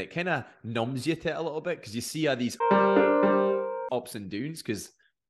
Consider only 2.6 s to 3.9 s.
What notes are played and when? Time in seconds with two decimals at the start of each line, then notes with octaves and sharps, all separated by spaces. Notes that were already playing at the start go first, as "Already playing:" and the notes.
Already playing: A#4 C5
2.71 G3
2.96 D4
3.23 G3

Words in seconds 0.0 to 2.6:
It kind of numbs you to it a little bit because you see all these